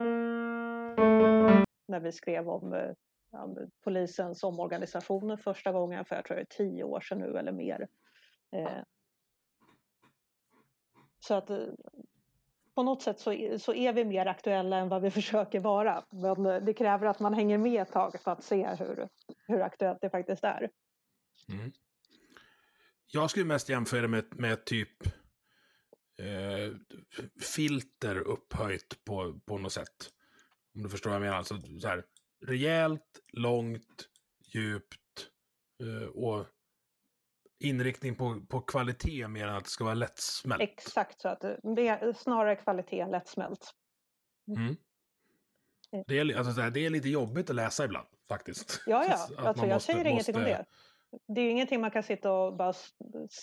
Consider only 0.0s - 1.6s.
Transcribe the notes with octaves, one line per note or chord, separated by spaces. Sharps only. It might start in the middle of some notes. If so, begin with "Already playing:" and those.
Already playing: A#3
A3
A3
A3
G3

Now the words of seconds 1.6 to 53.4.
när vi skrev om eh, ja, polisens omorganisation första gången för jag tror det är tio år sedan nu eller mer. Eh, så att eh, på något sätt så, så är vi mer aktuella än vad vi försöker vara. Men eh, det kräver att man hänger med ett tag för att se hur, hur aktuellt det faktiskt är. Mm. Jag skulle mest jämföra med, med typ eh, filter upphöjt på, på något sätt. Om du förstår vad jag menar. Alltså så här, rejält, långt, djupt eh, och inriktning på, på kvalitet mer än att det ska vara lättsmält. Exakt så att det är snarare kvalitet än lättsmält. Mm. Det, är, alltså, det är lite jobbigt att läsa ibland faktiskt. Ja, ja. Att Alltså, man jag måste- säger ingenting om måste- det. Det är ju ingenting man kan sitta och bara